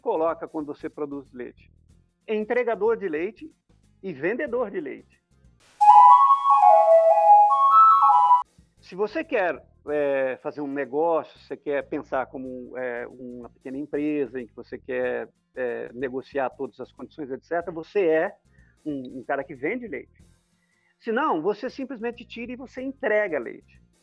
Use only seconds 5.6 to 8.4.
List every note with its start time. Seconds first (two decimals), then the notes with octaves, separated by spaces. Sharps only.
5.81 G#5
5.90 B5
6.10 C#6
6.29 C#6
6.50 G#5
6.62 F#5
6.70 E5
6.90 E5
7.10 G#5
7.50 C#6
7.71 E6
7.91 C#6
8.02 G#5
8.11 B5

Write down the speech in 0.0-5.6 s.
coloca quando você produz leite: entregador de leite e vendedor de leite.